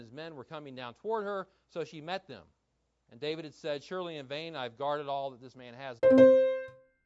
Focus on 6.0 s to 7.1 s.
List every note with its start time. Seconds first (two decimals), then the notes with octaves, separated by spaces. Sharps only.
6.03 C5
6.10 C4
6.18 C5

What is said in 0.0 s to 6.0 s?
his men were coming down toward her, so she met them. And David had said, Surely in vain I have guarded all that this man has